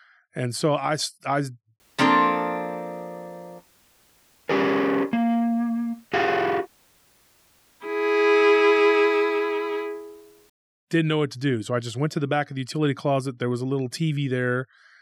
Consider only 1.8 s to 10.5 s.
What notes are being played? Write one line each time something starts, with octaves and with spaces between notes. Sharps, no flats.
F3 A#3 C4 D4 A4
C#4 G4 G#4 A#4
A#3
F4 G4 G#4 F5 F#5
E4 G#4